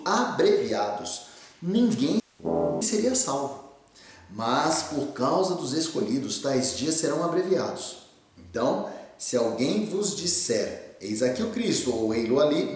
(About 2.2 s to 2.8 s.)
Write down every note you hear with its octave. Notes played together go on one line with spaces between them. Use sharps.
E2 D3 G3